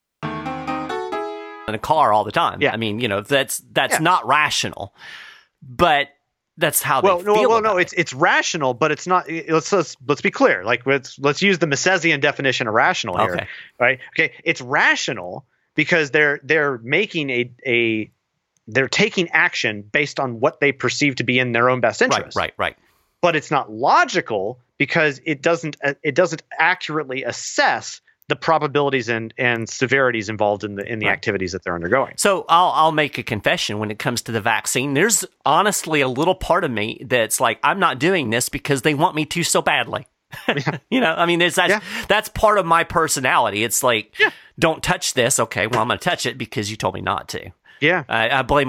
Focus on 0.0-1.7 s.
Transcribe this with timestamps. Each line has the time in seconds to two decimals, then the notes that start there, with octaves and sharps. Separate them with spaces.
0.23 E2 D#3 A3
0.46 C4
0.67 C4 D#4
0.89 F#4 A4
1.12 E4 G#4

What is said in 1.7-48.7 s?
in a car all the time. Yeah. I mean, you know, that's that's Yeah. not rational, but that's how Well, they no, feel. well, no, it. it's it's rational, but it's not. Let's let's let's be clear. Like let's let's use the Misesian definition of rational here, Okay. right? Okay, it's rational because they're they're making a a they're taking action based on what they perceive to be in their own best interest. right, right. right. But it's not logical because it doesn't uh, it doesn't accurately assess the probabilities and and severities involved in the in the Right. activities that they're undergoing. So I'll I'll make a confession when it comes to the vaccine. There's honestly a little part of me that's like I'm not doing this because they want me to so badly. you know, I mean, there's that's Yeah. that's part of my personality. It's like, don't touch this. Okay, well, I'm going to touch it because you told me not to. Yeah. I, I blame